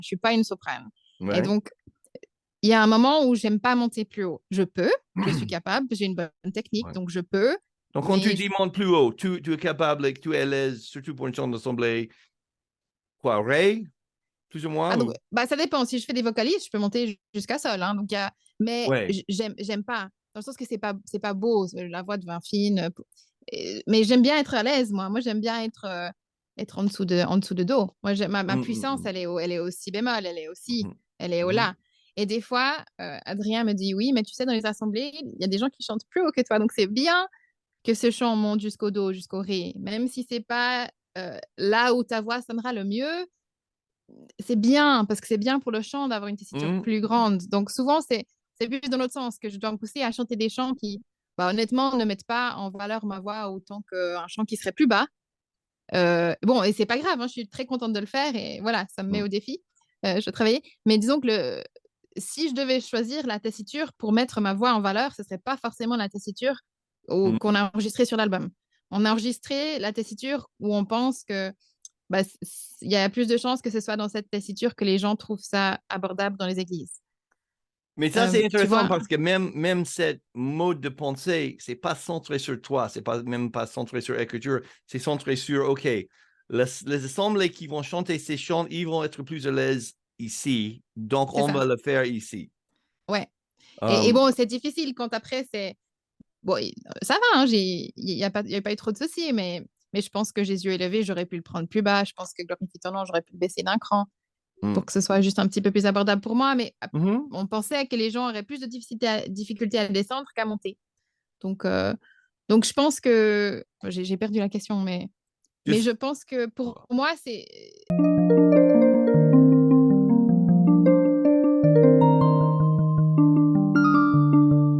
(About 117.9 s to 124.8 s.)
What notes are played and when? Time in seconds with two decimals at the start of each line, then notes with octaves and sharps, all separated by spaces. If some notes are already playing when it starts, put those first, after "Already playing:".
Already playing: F3 D#5
117.99 D4
118.04 D#5
118.18 F3
118.30 A#4
118.37 D4
118.52 D5
118.56 D4 C5
118.69 D5
118.75 A#3
118.82 C5
118.94 A#3
119.07 A#4
119.14 D#3
119.33 C4
119.52 C4
119.71 C4
119.90 G3
120.09 A#3
120.29 F3
120.48 F3
120.67 D4
120.86 D4 C5
121.05 D4
121.25 D4 D5
121.44 D4
121.63 D#3 D5
121.75 A#4
121.83 C4 C5
122.01 D#3 A#5
122.21 D#3 C6
122.41 D#3
122.60 D#3
122.79 D#3
122.98 D#3
123.18 D4
123.36 D4
123.55 G3
123.75 D4 F6
123.84 D#6
123.94 D4 D6
124.14 D3
124.33 D4
124.51 D3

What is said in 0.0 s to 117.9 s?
Je suis pas une soprane. Et donc, il y a un moment où j'aime pas monter plus haut. Je peux, je suis capable, j'ai une bonne technique, donc je peux. Donc, quand tu dis monte plus haut, tu, es capable et tu es à l'aise, surtout pour une chambre d'assemblée, quoi, Ray, plus ou moins ah, bah, Ça dépend. Si je fais des vocalises, je peux monter jusqu'à sol. Hein, donc, Mais j'aime, j'aime pas. Dans le sens que c'est pas, c'est pas beau, la voix devient fine. Mais j'aime bien être à l'aise, moi. Moi, j'aime bien être, euh, être en, dessous de, en dessous de dos. Moi, ma, ma mmh, mmh, puissance, mmh. elle, est au, elle est aussi bémol, elle est aussi, elle est au là. Et des fois, euh, Adrien me dit oui, mais tu sais, dans les assemblées, il y a des gens qui chantent plus haut que toi. Donc, c'est bien que ce chant monte jusqu'au do, jusqu'au ré, même si c'est pas euh, là où ta voix sonnera le mieux, c'est bien parce que c'est bien pour le chant d'avoir une tessiture mmh. plus grande. Donc souvent c'est c'est plus dans l'autre sens que je dois me pousser à chanter des chants qui, bah, honnêtement, ne mettent pas en valeur ma voix autant qu'un chant qui serait plus bas. Euh, bon, et c'est pas grave, hein, je suis très contente de le faire et voilà, ça me met mmh. au défi. Euh, je travaillais, mais disons que le, si je devais choisir la tessiture pour mettre ma voix en valeur, ce serait pas forcément la tessiture Mmh. qu'on a enregistré sur l'album. On a enregistré la tessiture où on pense que bah, il y a plus de chances que ce soit dans cette tessiture que les gens trouvent ça abordable dans les églises. Mais ça, c'est euh, intéressant parce que même, même cette mode de pensée, c'est pas centré sur toi, c'est pas même pas centré sur l'écriture, c'est centré sur, OK, les, les, assemblées qui vont chanter ces chants, ils vont être plus à l'aise ici, donc on va le faire ici. Ouais. et, um, bon, c'est difficile quand après, c'est bon, ça va, hein, il n'y a, pas, a pas eu trop de soucis, mais, mais je pense que Jésus élevé, j'aurais pu le prendre plus bas. Je pense que Glorifie ton nom, j'aurais pu le baisser d'un cran mmh. pour que ce soit juste un petit peu plus abordable pour moi. Mais mmh on pensait que les gens auraient plus de difficultés à, difficulté à descendre qu'à monter. Donc, euh, donc, je pense que. J'ai perdu la question, mais, mais je pense que pour moi, c'est.